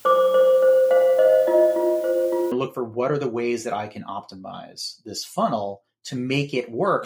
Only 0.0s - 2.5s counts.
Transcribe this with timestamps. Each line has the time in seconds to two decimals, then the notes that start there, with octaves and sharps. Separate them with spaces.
0.05 C5 D6
0.34 C5
0.62 C5
0.91 C5 F5
1.19 C5 D#5
1.47 F4 D#5
1.76 F4
2.04 C5
2.32 F4